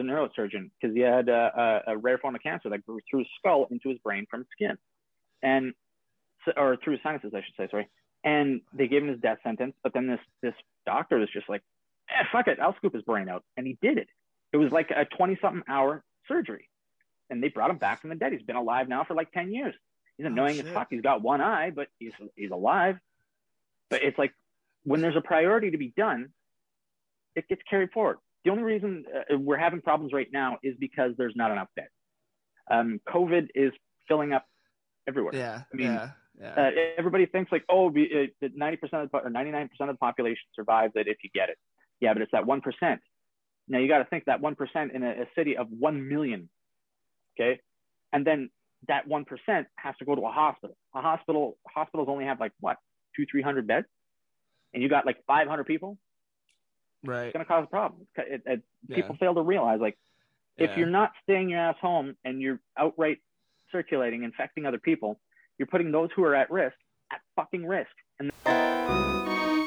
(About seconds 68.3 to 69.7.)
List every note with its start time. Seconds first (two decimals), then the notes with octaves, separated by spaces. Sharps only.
68.46 B3 E4 A#4 C5 D#5 G5 A#5 A6
68.88 C#2 G3 F#4 D#6
69.26 D#4 C#6 C#7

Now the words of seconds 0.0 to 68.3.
a neurosurgeon because he had a, a, a rare form of cancer that grew through his skull into his brain from his skin, and or through his sinuses, I should say. Sorry. And they gave him his death sentence, but then this this doctor was just like, eh, "Fuck it, I'll scoop his brain out," and he did it. It was like a twenty something hour surgery, and they brought him back from the dead. He's been alive now for like ten years. He's Oh, annoying as fuck. He's got one eye, but he's he's alive. But it's like when there's a priority to be done, it gets carried forward. The only reason uh, we're having problems right now is because there's not enough beds. Um, COVID is filling up everywhere. Yeah, I mean, yeah, yeah. Uh, everybody thinks like, oh, be- that 90% of the, or 99% of the population survives it if you get it. Yeah, but it's that 1%. Now you got to think that 1% in a, a city of 1 million. Okay. And then that 1% has to go to a hospital. A hospital, hospitals only have like what, two, 300 beds? And you got like 500 people? right. It's going to cause a problem. It, it, Yeah. People fail to realize like, if Yeah. you're not staying your ass home and you're outright circulating, infecting other people, you're putting those who are at risk at fucking risk. And